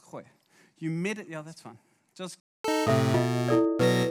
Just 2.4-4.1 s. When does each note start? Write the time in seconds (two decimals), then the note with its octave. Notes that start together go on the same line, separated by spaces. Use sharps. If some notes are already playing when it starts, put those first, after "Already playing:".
2.64 D#4 A4
2.87 A2 C3 A4 E5
3.14 B2 F4 D#5
3.48 E4 A4 D5
3.80 B2 F#3 B4 A#6